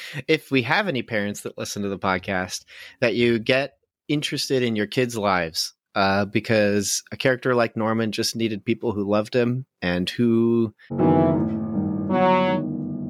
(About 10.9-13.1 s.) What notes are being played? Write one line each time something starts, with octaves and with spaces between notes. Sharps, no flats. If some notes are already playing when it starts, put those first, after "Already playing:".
Already playing: F#1
F#2 D#3 E3 F#3 B3
A1
G2 D#3
G1 F#3
G2 D#3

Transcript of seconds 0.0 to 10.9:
if we have any parents that listen to the podcast, that you get interested in your kids' lives, uh, because a character like Norman just needed people who loved him, and who